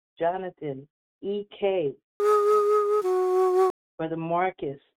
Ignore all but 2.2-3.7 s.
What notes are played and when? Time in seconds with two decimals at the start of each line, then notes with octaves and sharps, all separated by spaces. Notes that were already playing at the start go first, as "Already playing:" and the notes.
Already playing: G#4
3.03 F#4